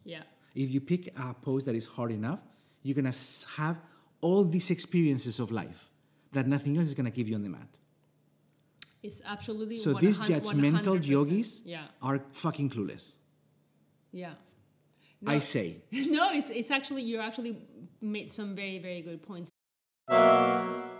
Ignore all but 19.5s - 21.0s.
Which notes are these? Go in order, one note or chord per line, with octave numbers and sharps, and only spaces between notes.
B2 F#3 A#3 E5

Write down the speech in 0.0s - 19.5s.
yeah If you pick a pose that is hard enough, you're gonna have all these experiences of life that nothing else is gonna give you on the mat. it's absolutely So these judgmental 100%. yogis yeah are fucking clueless. yeah I say. no, it's it's actually you actually made some very very good points.